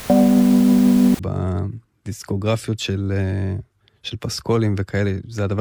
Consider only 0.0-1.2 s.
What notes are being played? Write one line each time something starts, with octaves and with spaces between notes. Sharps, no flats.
G3 B3